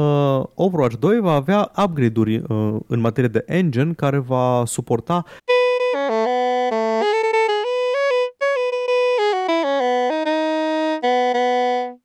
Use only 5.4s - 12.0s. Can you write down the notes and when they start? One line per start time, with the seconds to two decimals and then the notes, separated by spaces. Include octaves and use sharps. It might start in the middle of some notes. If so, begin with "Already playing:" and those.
5.48 B4
5.79 B4
5.94 C#4
6.09 A3
6.26 B3
6.71 A3
7.02 G#4
7.13 A4
7.23 A4
7.33 A4
7.48 G#4
7.64 B4
7.94 C#5
8.10 B4
8.41 C#5
8.56 B4
8.72 B4
8.88 B4
9.18 G#4
9.33 F#4
9.48 E4
9.64 C#4
9.80 B3
10.10 D#4
10.26 D#4
11.03 B3
11.34 B3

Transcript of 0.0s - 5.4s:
Uh, Overwatch 2 va avea upgrade-uri uh, în materie de engine care va suporta